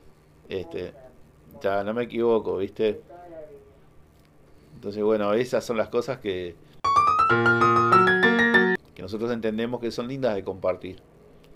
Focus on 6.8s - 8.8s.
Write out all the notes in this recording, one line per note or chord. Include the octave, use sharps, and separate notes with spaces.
C#6
D6
D#6
E6
A#2 F6
F6
A#2 D#6
D#6
F#3 E6
G#6
A#3 A6
A#6
F#3 A6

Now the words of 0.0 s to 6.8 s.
Este, ya no me equivoco, ¿viste? Entonces, bueno, esas son las cosas que,